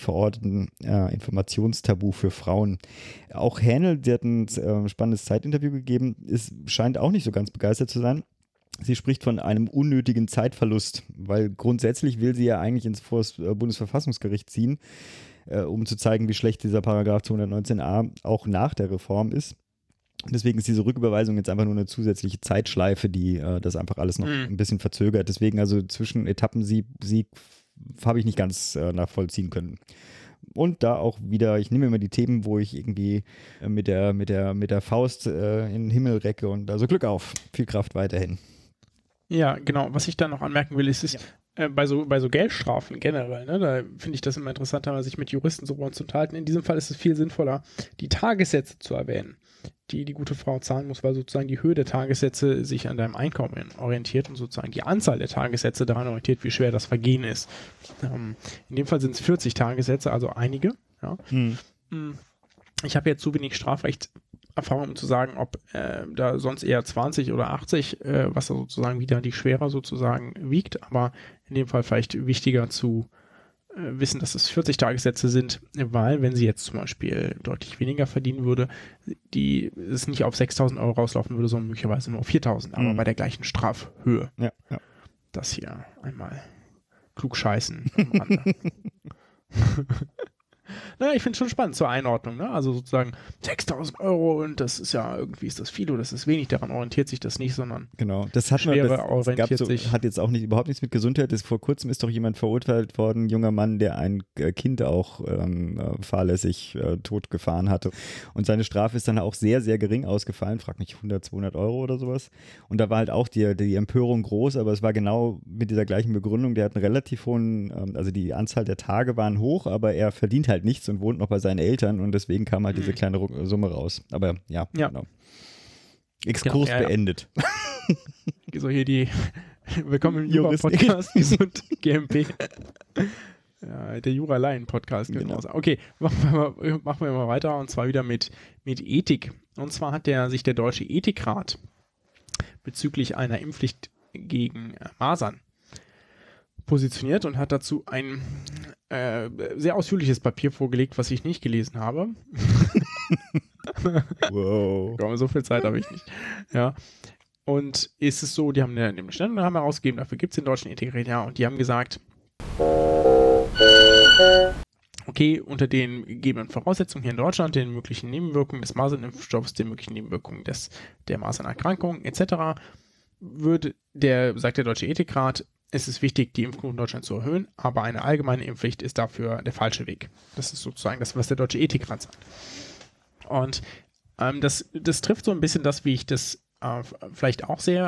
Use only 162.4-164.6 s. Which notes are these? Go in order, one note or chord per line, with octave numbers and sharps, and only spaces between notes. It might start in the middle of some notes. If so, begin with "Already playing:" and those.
D#2
C2
A2 F#6
F#3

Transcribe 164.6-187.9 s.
okay, unter den gegebenen Voraussetzungen hier in Deutschland, den möglichen Nebenwirkungen des Masernimpfstoffs, den möglichen Nebenwirkungen des, der Masernerkrankung etc., würde der, sagt der deutsche Ethikrat, es ist wichtig, die Impfquote in Deutschland zu erhöhen, aber eine allgemeine Impfpflicht ist dafür der falsche Weg. Das ist sozusagen das, was der deutsche Ethikrat sagt. Und ähm, das, das trifft so ein bisschen das, wie ich das äh, vielleicht auch sehe.